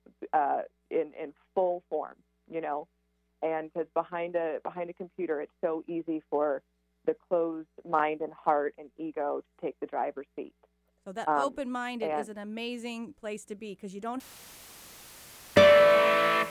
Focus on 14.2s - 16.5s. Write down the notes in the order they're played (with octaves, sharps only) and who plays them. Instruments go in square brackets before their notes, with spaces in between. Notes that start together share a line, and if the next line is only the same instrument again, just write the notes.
[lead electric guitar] E3 A3 [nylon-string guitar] D5